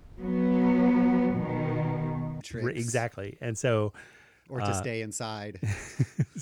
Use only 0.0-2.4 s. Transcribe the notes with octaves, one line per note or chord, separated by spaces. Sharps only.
F#3 B3
B2 D#3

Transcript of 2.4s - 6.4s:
tricks. exactly. And so Or to stay inside.